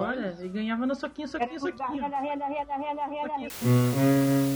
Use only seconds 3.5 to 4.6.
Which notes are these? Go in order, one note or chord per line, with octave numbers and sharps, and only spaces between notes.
B2
C#3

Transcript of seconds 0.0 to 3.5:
hora, ele ganhava no soquinho, soquinho, soquinho. Renda, Soquinho, renda.